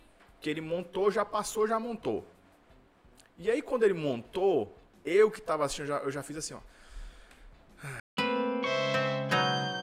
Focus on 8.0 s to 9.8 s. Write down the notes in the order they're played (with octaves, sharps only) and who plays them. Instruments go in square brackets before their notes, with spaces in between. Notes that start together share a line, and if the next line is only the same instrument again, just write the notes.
[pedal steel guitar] A3 A#3 C4 [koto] B4
[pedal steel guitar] C#3 G#3 C#6 [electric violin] C5 E5
[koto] C4
[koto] B2 F#3 D#4 [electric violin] G6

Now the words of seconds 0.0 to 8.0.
que ele montou, já passou, já montou. E aí quando ele montou, eu que tava assistindo, já- eu já fiz assim, ó.